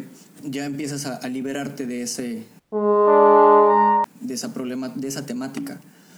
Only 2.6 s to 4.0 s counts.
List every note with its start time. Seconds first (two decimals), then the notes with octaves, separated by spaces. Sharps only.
2.74 G#3
3.07 D4
3.68 A#5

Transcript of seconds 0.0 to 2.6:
ya empiezas a, liberarte de, ese,